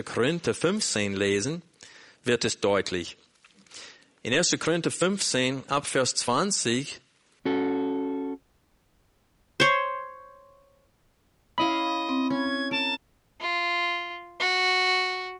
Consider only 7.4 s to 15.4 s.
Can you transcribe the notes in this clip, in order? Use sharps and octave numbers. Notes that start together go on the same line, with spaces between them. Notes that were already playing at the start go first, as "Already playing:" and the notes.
C#4 F#4 A4
C5 C#5
C#4 E4 D#5 F5 B5
C4
C#4 G#6
A#4 A5
F4
F#4